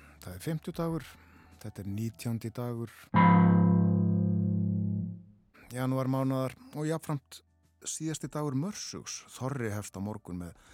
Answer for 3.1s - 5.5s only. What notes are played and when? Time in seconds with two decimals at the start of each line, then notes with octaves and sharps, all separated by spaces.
3.14 G#2 F3 B5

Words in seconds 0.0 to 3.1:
Það er 50 dagur, þetta er 19. dagur,